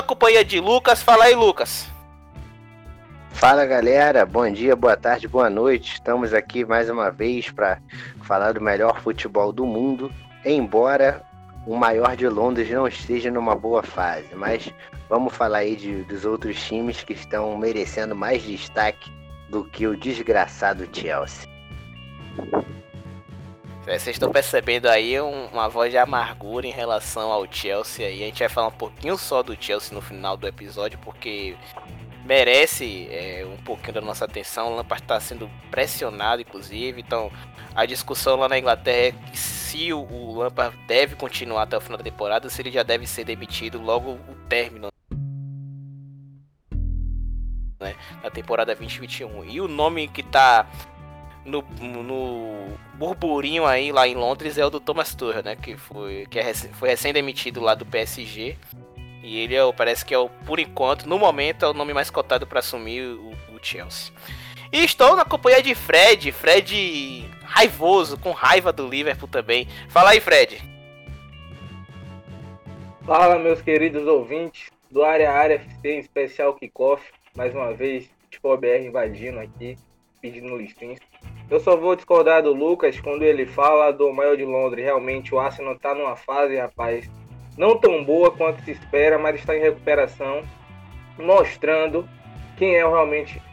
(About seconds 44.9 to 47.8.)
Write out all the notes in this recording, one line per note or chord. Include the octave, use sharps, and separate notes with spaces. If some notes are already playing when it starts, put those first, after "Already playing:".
C#3
E1